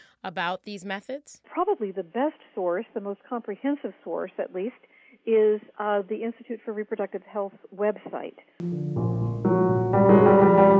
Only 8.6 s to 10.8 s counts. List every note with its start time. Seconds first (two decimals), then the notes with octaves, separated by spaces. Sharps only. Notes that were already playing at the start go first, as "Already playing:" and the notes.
Already playing: F3
8.72 D3
8.96 A#1
9.21 A#2
9.45 F3 F#3
9.69 A#1
9.93 E1 G3
10.09 F#3 G#3
10.17 E1
10.26 G3
10.41 F3 G3
10.58 G3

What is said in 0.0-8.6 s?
about these methods? Probably the best source, the most comprehensive source at least, is uh, the Institute for Reproductive Health website,